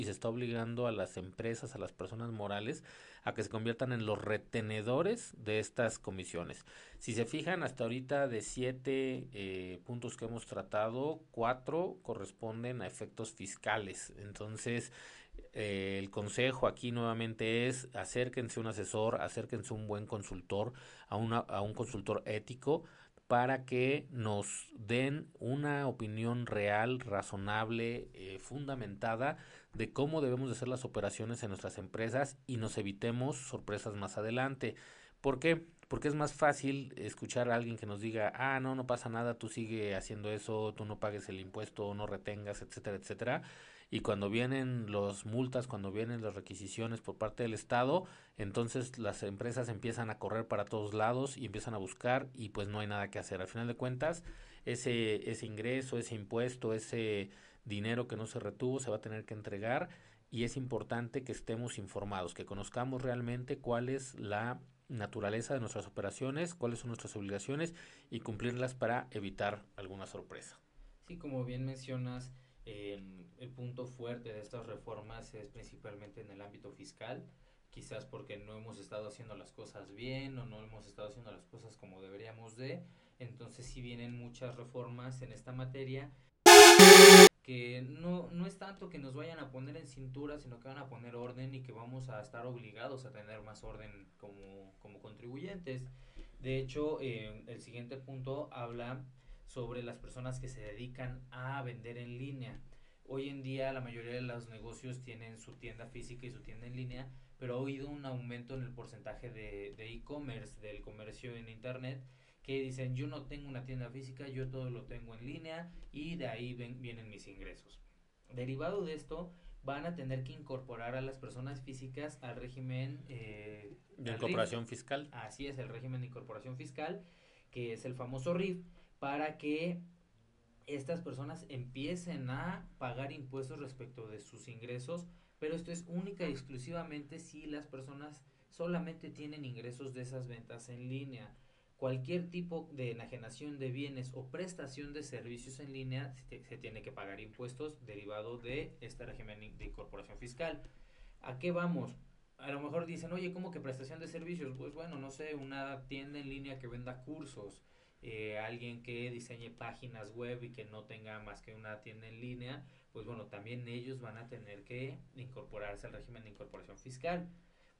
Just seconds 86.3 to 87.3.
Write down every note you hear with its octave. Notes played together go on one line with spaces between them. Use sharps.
F4 G#4 F#5 G#5 A5
F#3 G4 G#4 A6 C#7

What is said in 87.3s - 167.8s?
que no, no es tanto que nos vayan a poner en cintura, sino que van a poner orden y que vamos a estar obligados a tener más orden como, como contribuyentes. De hecho, eh, el siguiente punto habla sobre las personas que se dedican a vender en línea. Hoy en día la mayoría de los negocios tienen su tienda física y su tienda en línea, pero ha habido un aumento en el porcentaje de e-commerce, del comercio en Internet, que dicen yo no tengo una tienda física, yo todo lo tengo en línea y de ahí ven, vienen mis ingresos. Derivado de esto, van a tener que incorporar a las personas físicas al régimen eh, de incorporación fiscal. Así es, el régimen de incorporación fiscal, que es el famoso RIF, para que estas personas empiecen a pagar impuestos respecto de sus ingresos, pero esto es única y exclusivamente si las personas solamente tienen ingresos de esas ventas en línea cualquier tipo de enajenación de bienes o prestación de servicios en línea se, tiene que pagar impuestos derivado de este régimen de incorporación fiscal. ¿A qué vamos? A lo mejor dicen, oye, ¿cómo que prestación de servicios? Pues bueno, no sé, una tienda en línea que venda cursos, eh, alguien que diseñe páginas web y que no tenga más que una tienda en línea, pues bueno, también ellos van a tener que incorporarse al régimen de incorporación fiscal.